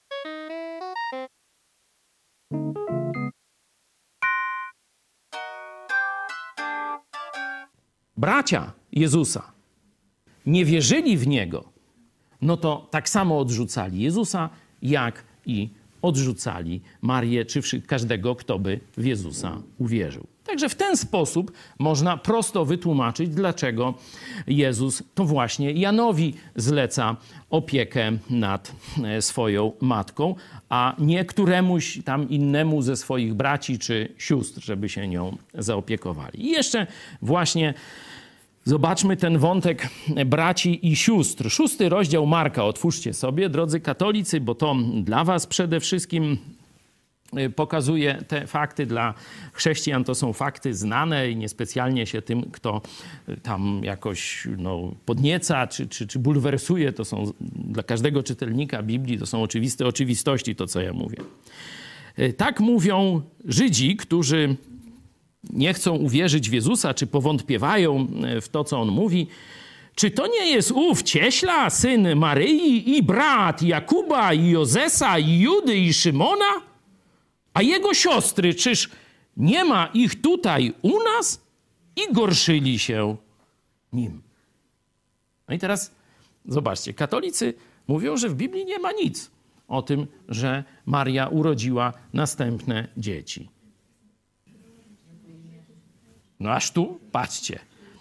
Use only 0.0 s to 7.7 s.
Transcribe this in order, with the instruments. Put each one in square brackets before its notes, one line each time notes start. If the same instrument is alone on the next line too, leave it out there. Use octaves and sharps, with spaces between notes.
[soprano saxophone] C#5
D#4
E4
F#4
A#5
C4
[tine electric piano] D3 A3 C4 D#4
G#4
C#3 E3 A3 F4 E5
C#3 G#3 B3 D#6 C7
[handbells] C6 A#6 [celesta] F#6 D7
[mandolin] F#4 A#4 D#5
G#4 C5 G5 D6
E5 C6 E6 F#6
A#3 D4 G4 G#4
E4 D5 F5 A5
C#4 C#5 G5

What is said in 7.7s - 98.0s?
bracia Jezusa nie wierzyli w Niego, no to tak samo odrzucali Jezusa, jak i odrzucali Marię, czy każdego, kto by w Jezusa uwierzył. Także w ten sposób można prosto wytłumaczyć, dlaczego Jezus to właśnie Janowi zleca opiekę nad e, swoją matką, a nie któremuś tam innemu ze swoich braci czy sióstr, żeby się nią zaopiekowali. I jeszcze właśnie Zobaczmy ten wątek braci i sióstr. Szósty rozdział Marka, otwórzcie sobie, drodzy katolicy, bo to dla Was przede wszystkim pokazuje te fakty dla chrześcijan. To są fakty znane i niespecjalnie się tym, kto y, tam jakoś no, podnieca czy, czy, czy bulwersuje, to są dla każdego czytelnika Biblii, to są oczywiste oczywistości, to co ja mówię. Y, tak mówią Żydzi, którzy nie chcą uwierzyć w Jezusa, czy powątpiewają w to, co on mówi, czy to nie jest ów Cieśla, syn Maryi i brat Jakuba i Jozesa i Judy i Szymona? A jego siostry, czyż nie ma ich tutaj u nas? I gorszyli się nim. No i teraz zobaczcie, katolicy mówią, że w Biblii nie ma nic o tym, że Maria urodziła następne dzieci. No aż tu, patrzcie.